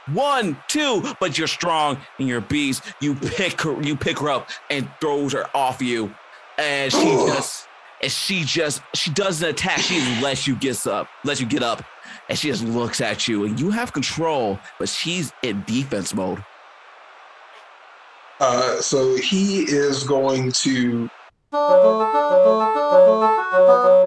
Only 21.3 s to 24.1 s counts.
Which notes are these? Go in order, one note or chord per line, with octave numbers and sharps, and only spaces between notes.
D4
F#3
A3
A4
D4
F#3
A3
A4
D4
F#3
A3
A4
F#4
F#3
B3
F#3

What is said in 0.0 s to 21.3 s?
One, two, but you're strong and you're beast. You pick her, you pick her up and throws her off you. And she just and she just she doesn't attack. She just lets you get up, lets you get up, and she just looks at you. And you have control, but she's in defense mode. Uh, so he is going to